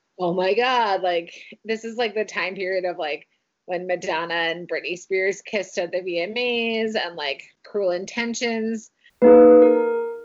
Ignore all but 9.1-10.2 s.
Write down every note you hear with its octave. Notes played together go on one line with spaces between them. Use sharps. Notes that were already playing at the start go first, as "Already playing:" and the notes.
A#3 D#4 G#4 B4
A#4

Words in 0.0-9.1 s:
oh my god, like this is like the time period of like when Madonna and Britney Spears kissed at the VMAs and like Cruel Intentions